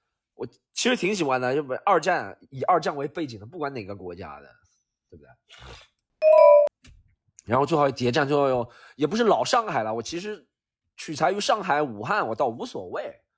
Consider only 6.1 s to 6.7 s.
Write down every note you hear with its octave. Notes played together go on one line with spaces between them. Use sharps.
D#5
E5
B5
D5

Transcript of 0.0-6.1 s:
我其实挺喜欢的，就二战以二战为背景的，不管哪个国家的，对不对？